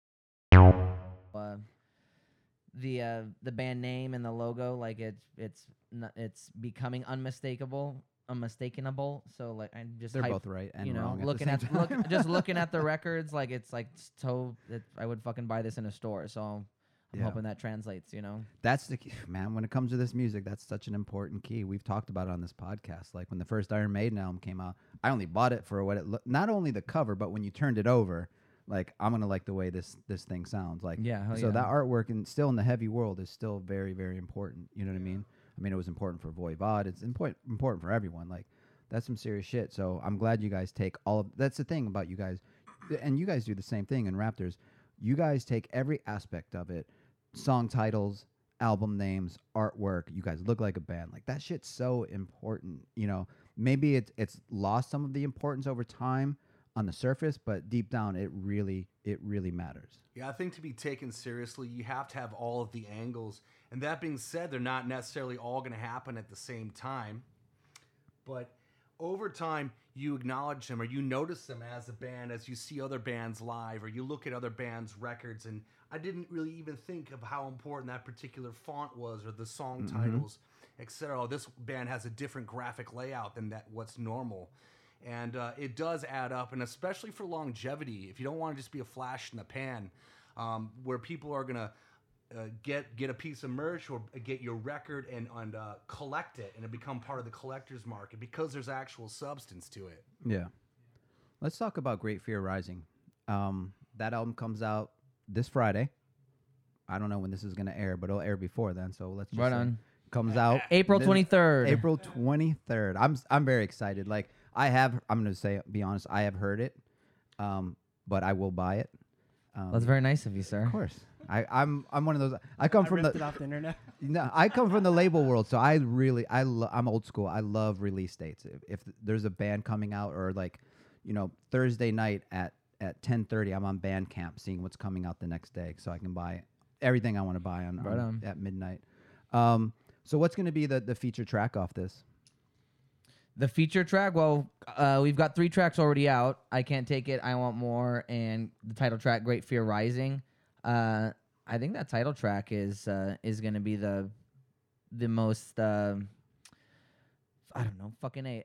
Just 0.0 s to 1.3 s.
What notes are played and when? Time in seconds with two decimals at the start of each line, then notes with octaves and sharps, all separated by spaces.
0.52 F#2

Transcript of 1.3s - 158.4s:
Uh, the uh, the band name and the logo like it's it's it's becoming unmistakable unmistakable so like i'm just They're both right and you know wrong. at looking same at look, just looking at the records like it's like so it, i would fucking buy this in a store so i'm Yeah. hoping that translates you know That's the key, man. When it comes to this music, that's such an important key. We've talked about it on this podcast. Like when the first Iron Maiden album came out, I only bought it for what it looked. Not only the cover, but when you turned it over, like I'm gonna like the way this this thing sounds. Like Yeah, So yeah. that artwork and still in the heavy world is still very very important. You know what I mean? I mean it was important for Voivod. It's important important for everyone. Like that's some serious shit. So I'm glad you guys take all of. That's the thing about you guys, and you guys do the same thing in Raptors. You guys take every aspect of it song titles, album names, artwork. You guys look like a band. Like that shit's so important. You know, maybe it's it's lost some of the importance over time on the surface, but deep down, it really it really matters. Yeah, I think to be taken seriously, you have to have all of the angles. And that being said, they're not necessarily all going to happen at the same time. But over time, you acknowledge them or you notice them as a band as you see other bands live or you look at other bands' records. And I didn't really even think of how important that particular font was or the song mm-hmm. titles, etc. Oh, this band has a different graphic layout than that what's normal. And uh, it does add up, and especially for longevity, if you don't want to just be a flash in the pan, um, where people are gonna uh, get get a piece of merch or get your record and and uh, collect it, and it become part of the collector's market because there's actual substance to it. Yeah. Let's talk about Great Fear Rising. Um, that album comes out this Friday. I don't know when this is going to air, but it'll air before then. So let's just Right say on. Comes out April 23rd. April twenty third. I'm I'm very excited. Like I have. I'm going to say, be honest. I have heard it, um, but I will buy it. Um, that's very nice of you sir Of course. I, I'm I'm one of those. I come I from the it off the internet. no, I come from the label world, so I really I lo- I'm old school. I love release dates. If, if there's a band coming out or like, you know, Thursday night at at 10:30, I'm on Bandcamp seeing what's coming out the next day, so I can buy everything I want to buy on, Right on- on. at midnight. Um, so what's going to be the the feature track off this? The feature track, well, uh, we've got three tracks already out. I can't take it. I want more, and the title track, "Great Fear Rising." Uh, I think that title track is uh, is going to be the the most. um I don't know, fucking a.